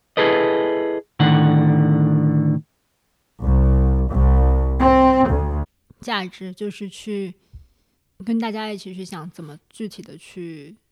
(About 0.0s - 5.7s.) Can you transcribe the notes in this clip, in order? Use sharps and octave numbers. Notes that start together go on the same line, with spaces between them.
E4 G#4 A4 B4 D#5
A2 D3 D#3 F#5
C2
C2
C4
D2